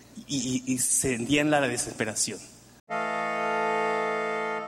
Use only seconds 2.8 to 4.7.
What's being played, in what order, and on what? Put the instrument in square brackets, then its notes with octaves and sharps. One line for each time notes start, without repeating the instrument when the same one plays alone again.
[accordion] E3 A3 A4 D#5 F5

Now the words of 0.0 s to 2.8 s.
y, y, sentían la desesperación.